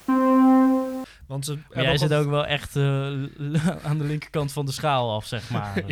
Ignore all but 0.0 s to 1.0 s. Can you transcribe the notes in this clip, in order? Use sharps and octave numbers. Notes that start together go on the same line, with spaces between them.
C4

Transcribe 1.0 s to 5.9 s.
Want ze Maar jij zit altijd- ook wel echt eh, aan de linkerkant van de schaal af, zeg maar.